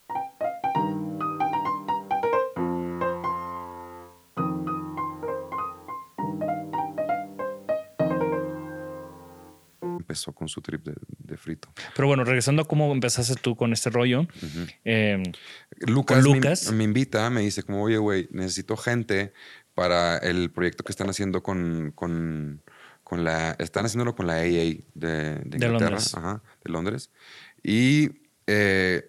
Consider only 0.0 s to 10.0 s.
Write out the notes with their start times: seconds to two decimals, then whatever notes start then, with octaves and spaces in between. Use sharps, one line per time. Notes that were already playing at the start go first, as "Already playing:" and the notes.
0.10 A#5
0.15 G5
0.41 D#5
0.44 F5
0.64 G5
0.75 G2 D#3 A#5
1.21 D#6
1.40 G5
1.53 A#5
1.65 C6
1.88 A#5
2.11 G5
2.23 A#4
2.33 C5
2.56 F2 F3
3.01 C5
3.24 C6
4.37 F2 D#3 D#6
4.67 D#6
4.97 C6
5.23 A#4
5.28 C5
5.52 C6
5.58 D#6
5.88 C6
6.18 G2 D#3 A#5
6.41 D#5
6.48 F5
6.73 A#5
6.78 G5
6.98 D#5
7.09 F5
7.39 C5
7.69 D#5
7.99 F2 D#3 D#5
8.10 C5
8.21 A#4
8.32 C5
9.82 F3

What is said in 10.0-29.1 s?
empezó con su trip de, de frito. Pero bueno, regresando a cómo empezaste tú con este rollo. eh, Lucas, me- invita, me dice como, oye, güey, necesito gente para el proyecto que están haciendo con, con, con la... Están haciéndolo con la AA de, de Inglaterra, Londres. Ajá, de Londres. Y... eh,